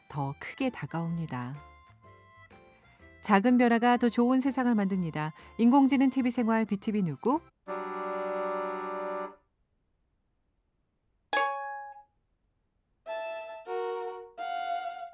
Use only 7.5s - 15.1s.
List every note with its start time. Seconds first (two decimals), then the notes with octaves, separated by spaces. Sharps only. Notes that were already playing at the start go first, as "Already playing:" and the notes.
7.68 F#3 G3 D4
11.33 C#5 G#5
13.07 E5 A5
13.66 F#4 A#4
14.38 F5 F#5